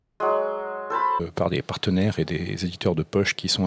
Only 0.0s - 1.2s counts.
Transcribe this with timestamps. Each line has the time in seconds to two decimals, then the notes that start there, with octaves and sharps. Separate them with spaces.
0.20 F#3 G#3
0.90 A4 C5 A5 B5